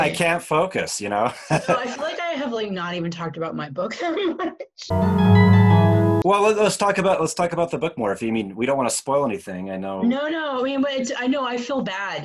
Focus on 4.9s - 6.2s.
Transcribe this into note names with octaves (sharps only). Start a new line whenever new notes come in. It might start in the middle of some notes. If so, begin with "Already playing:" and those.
Already playing: F#2 D#3 E5 B5
G#3 A5
G#5
G#2
B5
G#2
A5
E3 G#5
G#3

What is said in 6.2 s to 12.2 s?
well, let- let's talk about let's talk about the book more. If you mean we don't want to spoil anything, I know. No, no. I mean, but it's, I know I feel bad.